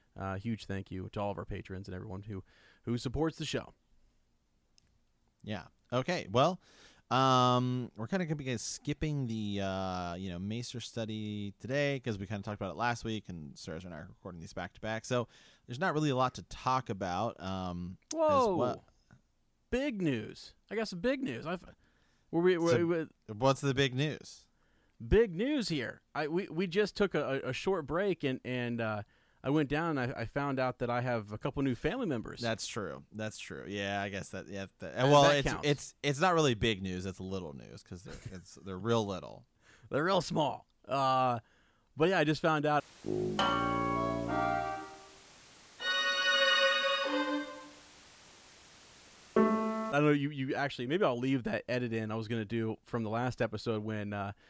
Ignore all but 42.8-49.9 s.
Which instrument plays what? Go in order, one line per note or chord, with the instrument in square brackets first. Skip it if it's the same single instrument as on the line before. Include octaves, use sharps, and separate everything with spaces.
[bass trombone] G#1
[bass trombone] A#1 [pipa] G3 [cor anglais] C#5
[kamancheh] E5
[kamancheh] D#4 G4 [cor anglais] F5
[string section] C#5 D#6 F#6 A#6
D4 C5
[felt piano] A3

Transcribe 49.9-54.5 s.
I don't know. You, you actually maybe I'll leave that edit in. I was gonna do from the last episode when uh,